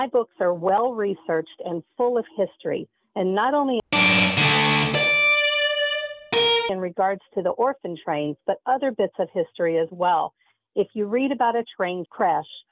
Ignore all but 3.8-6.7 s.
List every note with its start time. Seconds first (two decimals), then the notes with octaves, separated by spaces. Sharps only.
3.93 F#2 D4
4.37 D3 A3
4.95 D5
6.34 A#4